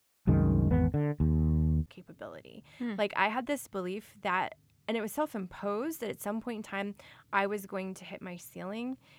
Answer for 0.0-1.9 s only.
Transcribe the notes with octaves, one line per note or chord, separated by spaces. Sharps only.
C2 F#2 D#3 G#3
G#1 E2 B3
D3
D#2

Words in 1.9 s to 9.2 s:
capability. Hmm. Like I had this belief that and it was self-imposed that at some point in time I was going to hit my ceiling